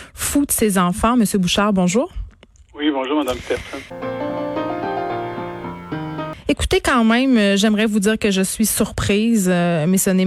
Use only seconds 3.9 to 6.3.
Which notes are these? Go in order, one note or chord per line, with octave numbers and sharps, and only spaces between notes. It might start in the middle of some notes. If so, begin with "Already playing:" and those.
Already playing: A#2 F3 C4
A#2 C4
D4
F3
D4
A#2 D#4
F4
F3 G4
F4
A#2 F4
F3
F2
D#3
D#4